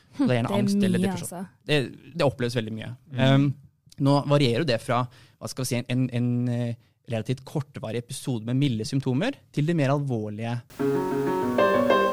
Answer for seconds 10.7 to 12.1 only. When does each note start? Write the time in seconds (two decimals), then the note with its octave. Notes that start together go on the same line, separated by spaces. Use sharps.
10.79 C#3
10.95 F#3
11.11 C#3
11.27 F#3
11.42 B2
11.58 G3 C5 D5
11.74 B2 C#5
11.90 G3 C5